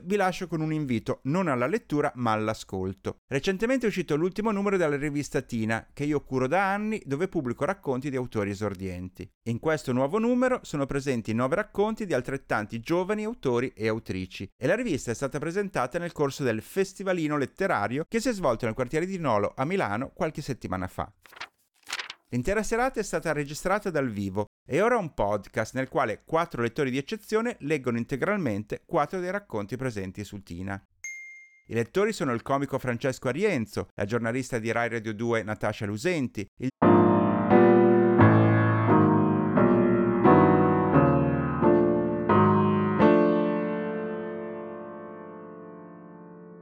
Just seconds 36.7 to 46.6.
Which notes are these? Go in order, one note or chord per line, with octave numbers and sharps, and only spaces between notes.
A#1 G#2 F3 A#3 D4
A#2 G3 B3
A1 A2 E3
G#2 D#3 F#3 A#3
B1 A#2 G3
G2 D#3 F#3 B3 E4
D#2 C#3 F3
A#2 F3 A3 D4
G#2 D#3 F#3
F3 A3 D4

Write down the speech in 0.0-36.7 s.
vi lascio con un invito non alla lettura ma all'ascolto. Recentemente è uscito l'ultimo numero della rivista Tina, che io curo da anni, dove pubblico racconti di autori esordienti. In questo nuovo numero sono presenti nove racconti di altrettanti giovani autori e autrici e la rivista è stata presentata nel corso del Festivalino letterario che si è svolto nel quartiere di Nolo a Milano qualche settimana fa. L'intera serata è stata registrata dal vivo e ora un podcast nel quale quattro lettori di eccezione leggono integralmente quattro dei racconti presenti sul Tina. I lettori sono il comico Francesco Arienzo, la giornalista di Rai Radio 2 Natascia Lusenti, il